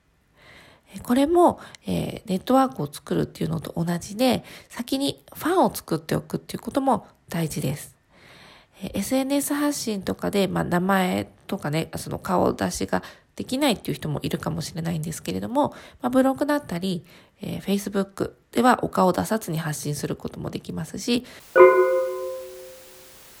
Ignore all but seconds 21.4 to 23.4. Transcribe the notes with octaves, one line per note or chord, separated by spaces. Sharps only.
F#4 A4 C5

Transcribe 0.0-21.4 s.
これも、え、ネットワークを作るっていうのと同じで、先にファンを作っておくっていうことも大事です。SNS 発信とかで、まあ、名前とかね、その顔出しが できないっていう人もいるかもしれないんですけれども、まあ、ブログだったり、えー、Facebook ではお顔を出さずに発信することもできますし、